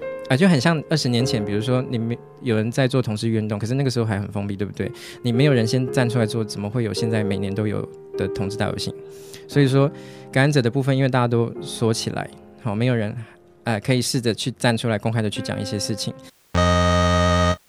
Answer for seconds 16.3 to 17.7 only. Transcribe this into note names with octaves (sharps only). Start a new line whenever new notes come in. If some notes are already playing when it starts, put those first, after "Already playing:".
F2 D#5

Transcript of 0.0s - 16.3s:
啊，就很像二十年前，比如说你没有人在做同志运动，可是那个时候还很封闭，对不对？你没有人先站出来做，怎么会有现在每年都有的同志大游行？所以说感染者的部分，因为大家都锁起来，好，没有人。呃，可以试着去站出来，公开的去讲一些事情，